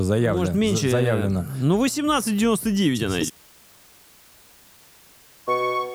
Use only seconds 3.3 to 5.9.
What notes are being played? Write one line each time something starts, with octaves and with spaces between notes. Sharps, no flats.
B2 C#6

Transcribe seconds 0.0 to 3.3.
заявлено. Может, меньше? за- Заявлено. Ну, 18,99 она идет.